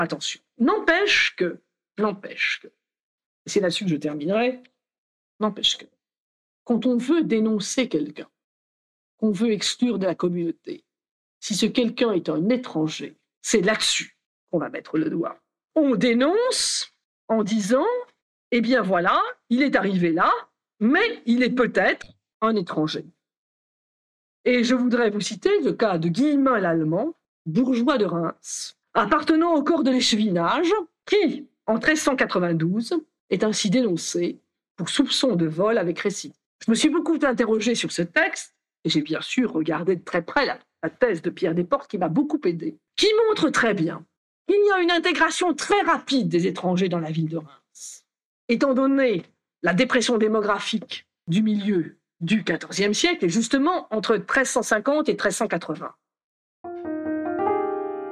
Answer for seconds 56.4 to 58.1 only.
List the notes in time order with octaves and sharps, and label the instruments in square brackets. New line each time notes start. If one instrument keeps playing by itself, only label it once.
[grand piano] F4
D#4
D#4
F4
G4
G#4